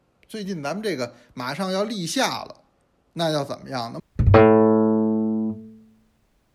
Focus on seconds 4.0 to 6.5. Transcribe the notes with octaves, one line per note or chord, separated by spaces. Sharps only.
A2
G2
A2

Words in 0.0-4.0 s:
最近咱们这个马上要立夏了，那要怎么样呢？